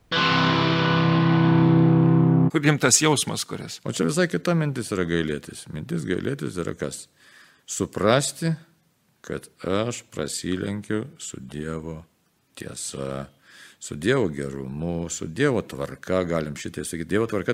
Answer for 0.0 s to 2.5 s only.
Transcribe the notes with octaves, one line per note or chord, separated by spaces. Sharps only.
C3 E3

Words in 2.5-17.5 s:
rimtas jausmas, kuris. O čia visai kita mintis yra gailėtis. Mintis gailėtis yra kas? Suprasti, kad aš prasilenkiu su Dievo tiesa su Dievo gerumu, su Dievo tvarka, galim šitai sakyti. Dievo tvarka,